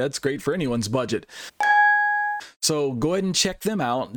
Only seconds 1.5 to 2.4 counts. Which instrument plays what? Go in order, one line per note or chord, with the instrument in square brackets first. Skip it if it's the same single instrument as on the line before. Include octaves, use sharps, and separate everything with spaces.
[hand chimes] G#5 G#6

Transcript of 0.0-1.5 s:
That's great for anyone's budget.